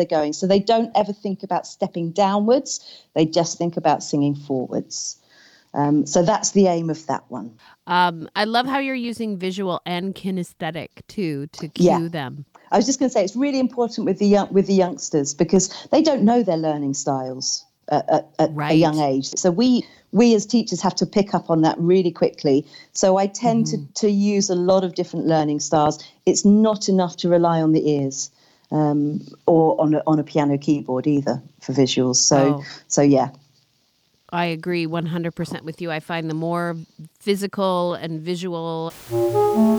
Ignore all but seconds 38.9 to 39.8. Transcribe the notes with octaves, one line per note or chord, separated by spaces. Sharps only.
A#2
G#4
A3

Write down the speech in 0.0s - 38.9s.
they're going. So they don't ever think about stepping downwards, they just think about singing forwards. Um, so that's the aim of that one. Um, I love how you're using visual and kinesthetic too to cue Yeah. them. I was just going to say it's really important with the young, with the youngsters because they don't know their learning styles at, at, at a young age. So we we as teachers have to pick up on that really quickly. So I tend to, to use a lot of different learning styles. It's not enough to rely on the ears um, or on a, on a piano keyboard either for visuals. So Oh. so yeah. I agree 100% with you. I find the more physical and visual